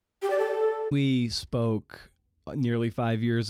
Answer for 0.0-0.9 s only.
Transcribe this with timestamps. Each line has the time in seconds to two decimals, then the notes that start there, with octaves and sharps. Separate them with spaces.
0.22 G4
0.30 D5
0.38 A4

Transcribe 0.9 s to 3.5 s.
we spoke nearly 5 years